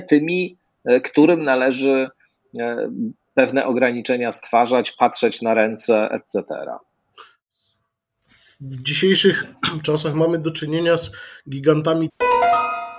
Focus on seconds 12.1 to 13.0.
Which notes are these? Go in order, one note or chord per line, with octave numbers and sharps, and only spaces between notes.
B4
A#5
F5
D#6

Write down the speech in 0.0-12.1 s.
tymi, którym należy pewne ograniczenia stwarzać, patrzeć na ręce, etc. W dzisiejszych czasach mamy do czynienia z gigantami